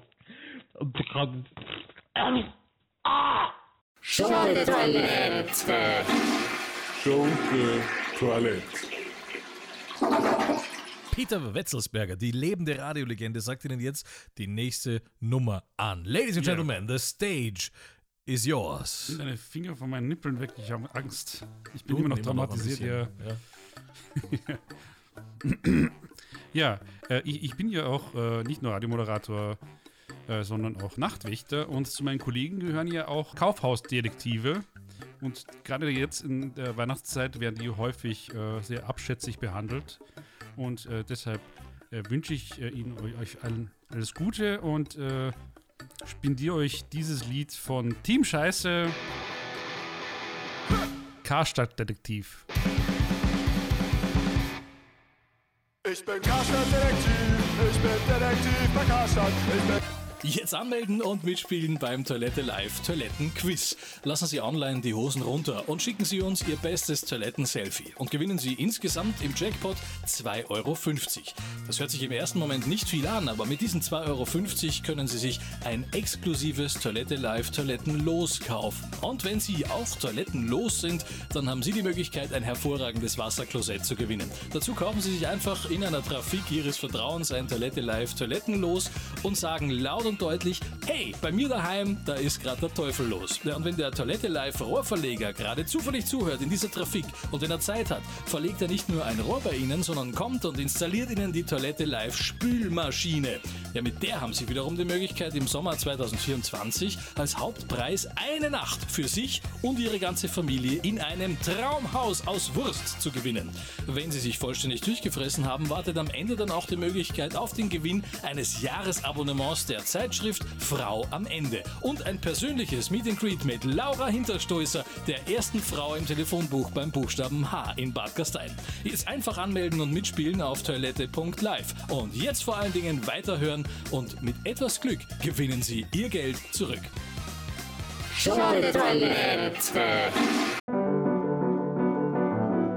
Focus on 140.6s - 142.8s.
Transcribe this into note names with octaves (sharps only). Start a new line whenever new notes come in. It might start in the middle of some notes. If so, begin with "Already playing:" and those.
G3 B3
D3
F#3 B3 D4
D3
F#3 B3 D4
D3
F#3 B3 D4
D3
F#3 B3 D4
A2
F#3 B3 E4